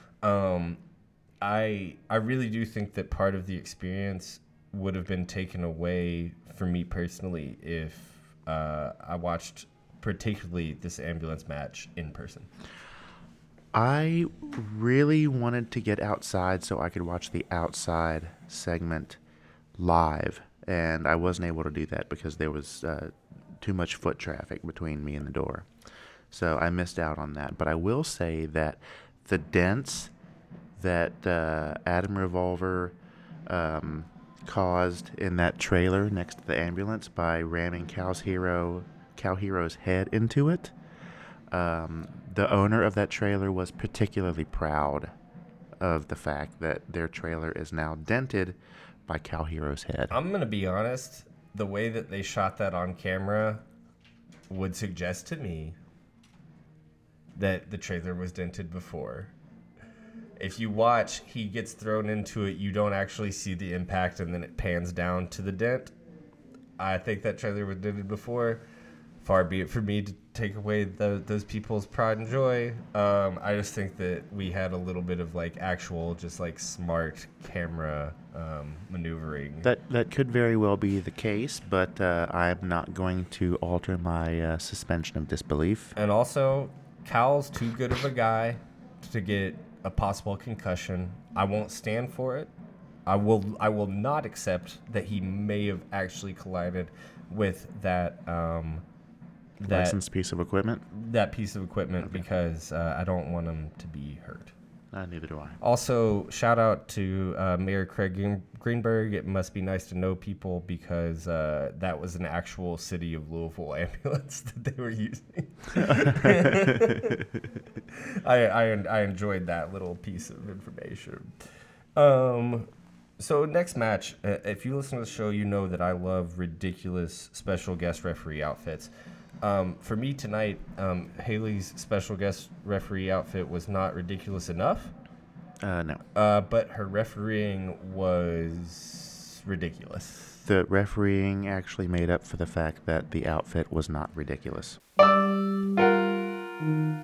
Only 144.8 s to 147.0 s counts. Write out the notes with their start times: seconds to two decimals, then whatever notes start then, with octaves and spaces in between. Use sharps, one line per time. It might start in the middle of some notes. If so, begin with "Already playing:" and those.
144.99 G3 D5 E6
145.77 F4 A#4 F#5
146.61 D#3